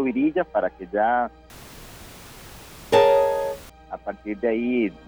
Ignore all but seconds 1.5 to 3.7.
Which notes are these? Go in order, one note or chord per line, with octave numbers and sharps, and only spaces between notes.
G#4 A#4 C#5 D#5 F#5 A5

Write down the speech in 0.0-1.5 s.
Virilla para que ya